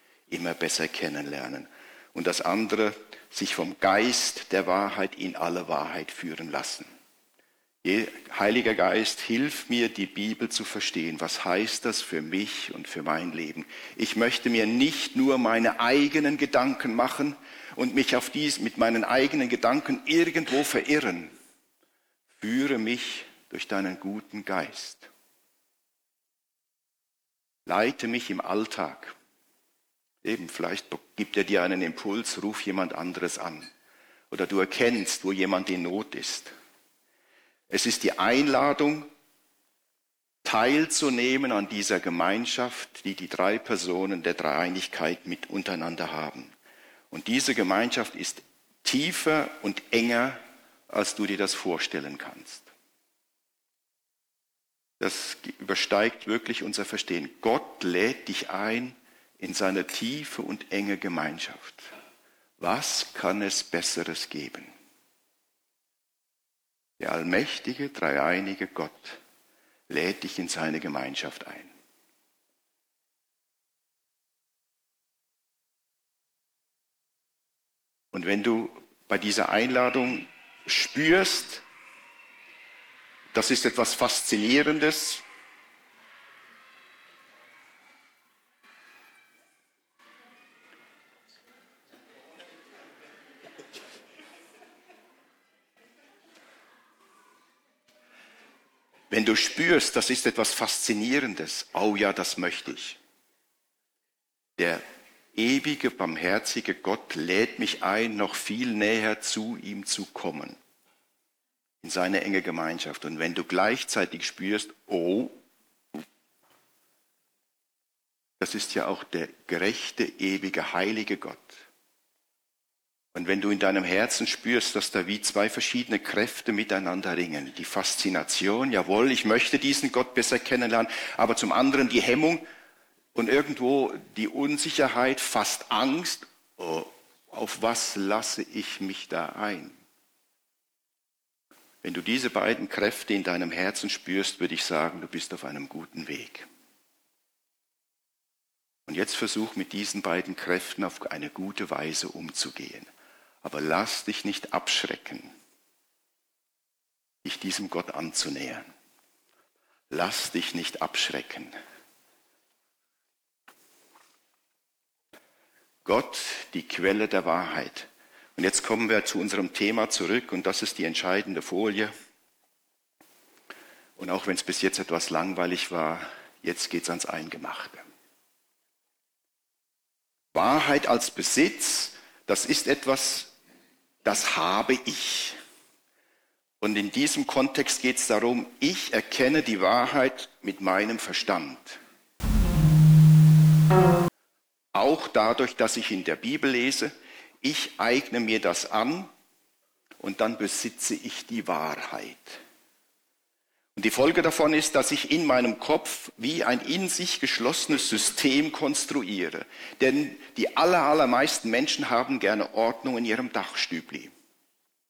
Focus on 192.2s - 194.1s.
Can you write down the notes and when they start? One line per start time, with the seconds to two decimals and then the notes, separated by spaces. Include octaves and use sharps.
192.24 A3
192.34 F#3
192.45 F3
192.54 D#3
193.70 F#3
193.80 F3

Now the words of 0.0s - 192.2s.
immer besser kennenlernen. Und das andere, sich vom Geist der Wahrheit in alle Wahrheit führen lassen. Heiliger Geist, hilf mir, die Bibel zu verstehen. Was heißt das für mich und für mein Leben? Ich möchte mir nicht nur meine eigenen Gedanken machen und mich auf dies mit meinen eigenen Gedanken irgendwo verirren. Führe mich durch deinen guten Geist. Leite mich im Alltag. Eben, vielleicht gibt er dir einen Impuls, ruf jemand anderes an. Oder du erkennst, wo jemand in Not ist. Es ist die Einladung, teilzunehmen an dieser Gemeinschaft, die die drei Personen der Dreieinigkeit mit untereinander haben. Und diese Gemeinschaft ist tiefer und enger, als du dir das vorstellen kannst. Das übersteigt wirklich unser Verstehen. Gott lädt dich ein in seine tiefe und enge Gemeinschaft. Was kann es Besseres geben? Der allmächtige, dreieinige Gott lädt dich in seine Gemeinschaft ein. Und wenn du bei dieser Einladung spürst, das ist etwas Faszinierendes, Wenn du spürst, das ist etwas Faszinierendes, oh ja, das möchte ich. Der ewige, barmherzige Gott lädt mich ein, noch viel näher zu ihm zu kommen. In seine enge Gemeinschaft. Und wenn du gleichzeitig spürst, oh, das ist ja auch der gerechte, ewige, heilige Gott. Und wenn du in deinem Herzen spürst, dass da wie zwei verschiedene Kräfte miteinander ringen, die Faszination, jawohl, ich möchte diesen Gott besser kennenlernen, aber zum anderen die Hemmung und irgendwo die Unsicherheit, fast Angst, oh, auf was lasse ich mich da ein? Wenn du diese beiden Kräfte in deinem Herzen spürst, würde ich sagen, du bist auf einem guten Weg. Und jetzt versuch mit diesen beiden Kräften auf eine gute Weise umzugehen. Aber lass dich nicht abschrecken. dich diesem Gott anzunähern. Lass dich nicht abschrecken. Gott, die Quelle der Wahrheit. Und jetzt kommen wir zu unserem Thema zurück und das ist die entscheidende Folie. Und auch wenn es bis jetzt etwas langweilig war, jetzt geht es ans Eingemachte. Wahrheit als Besitz, das ist etwas, das habe ich. Und in diesem Kontext geht es darum, ich erkenne die Wahrheit mit meinem Verstand.